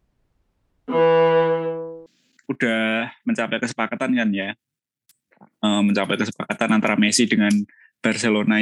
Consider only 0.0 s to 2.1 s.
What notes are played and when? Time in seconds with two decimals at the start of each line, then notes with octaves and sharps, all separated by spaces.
0.91 E3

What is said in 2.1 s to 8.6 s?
udah mencapai kesepakatan kan ya Eh, mencapai kesepakatan antara Messi dengan Barcelona